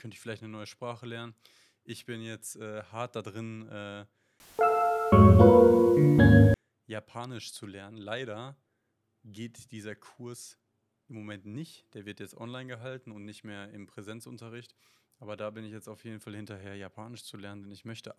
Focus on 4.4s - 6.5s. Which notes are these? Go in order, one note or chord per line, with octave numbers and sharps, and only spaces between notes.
A4 F5 E6
F2 G#2 F#3 G#3 C#5 C#6
A#3 F4 A#4 B4
D3
D#2 G#2 A#3 C#4 G#6